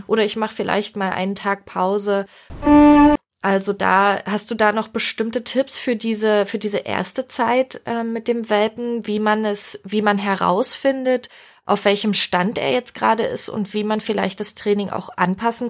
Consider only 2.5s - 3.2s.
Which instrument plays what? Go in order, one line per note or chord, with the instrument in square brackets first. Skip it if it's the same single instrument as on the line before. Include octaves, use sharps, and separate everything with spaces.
[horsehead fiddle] D4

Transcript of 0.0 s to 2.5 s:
oder ich mache vielleicht mal einen Tag Pause.